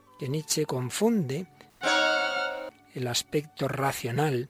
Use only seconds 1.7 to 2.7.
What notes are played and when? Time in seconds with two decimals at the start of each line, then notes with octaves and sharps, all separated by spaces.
1.83 C4 D#4 C#5 F#5 F6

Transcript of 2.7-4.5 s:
el aspecto racional